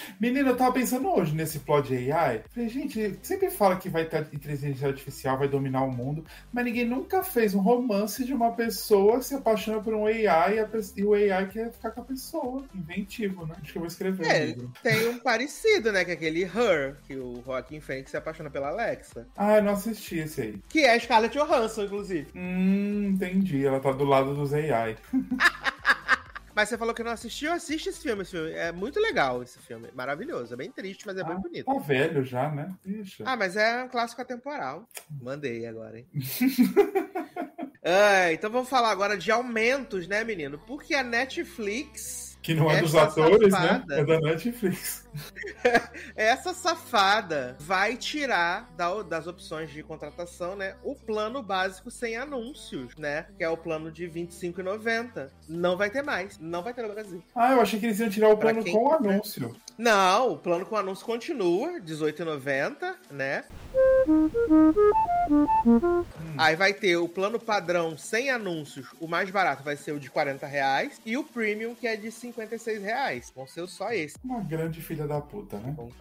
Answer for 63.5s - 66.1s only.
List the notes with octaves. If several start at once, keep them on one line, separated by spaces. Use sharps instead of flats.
C5
D#4
A#4
D#4
G#4
A5
F5
D4
A5
A#3
F4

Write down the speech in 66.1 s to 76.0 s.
Hum. Aí vai ter o plano padrão sem anúncios, o mais barato vai ser o de 40 reais, e o premium, que é de 56 reais. Vão ser só esse. Uma grande filha da puta, né?